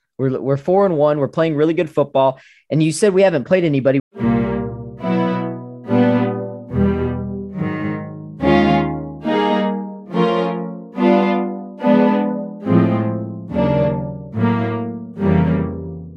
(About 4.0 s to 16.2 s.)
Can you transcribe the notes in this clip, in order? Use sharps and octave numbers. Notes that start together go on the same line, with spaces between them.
C2 A#2 G3 A#3
B2 F#3 B3 E4
A#2 G3 B3 D4
E2 B2 G3
G#2 D#3 F#3
D#2 D#3 G#3 C#4 F4
G3 A#3 D#4 G#4
F3 A3 C#4 F4 A#4
G3 B3 D4 F4
F3 G#3 B3 D4
A2 F3 G#3 C4
D#2 C#3 F#3 A#3 D4
A2 F#3 A#3
F2 C#3 E3 G3 A#3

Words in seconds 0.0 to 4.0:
We're, we're four and one. We're playing really good football. And you said we haven't played anybody.